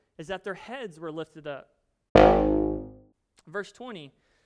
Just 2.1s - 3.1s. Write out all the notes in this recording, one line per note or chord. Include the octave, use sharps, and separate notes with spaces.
G#1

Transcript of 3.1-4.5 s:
Verse 20